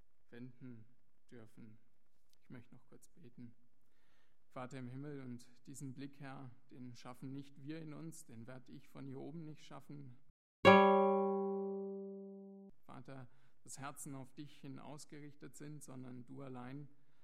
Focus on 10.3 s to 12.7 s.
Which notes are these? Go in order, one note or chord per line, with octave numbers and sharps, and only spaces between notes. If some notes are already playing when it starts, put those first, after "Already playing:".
G3 C#5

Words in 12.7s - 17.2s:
Vater, dass Herzen auf dich hin ausgerichtet sind, sondern du allein